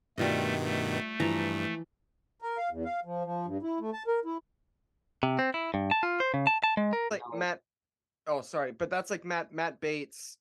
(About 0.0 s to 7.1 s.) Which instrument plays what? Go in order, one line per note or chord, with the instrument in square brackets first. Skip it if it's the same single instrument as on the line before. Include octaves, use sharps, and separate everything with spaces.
[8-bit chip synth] G2 B2 D#3 [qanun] G3 F4 D#5 [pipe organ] A3
[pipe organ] A3
[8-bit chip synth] G2 [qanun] E3 F3 A#5
[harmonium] A#4
F5
E2
F5
F3
F3
G2
E4
A3
A5
A#4
E4
[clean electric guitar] C3
C4
E4
G2
A5
F4
C5
C#3
A5
A5
G#3
A#4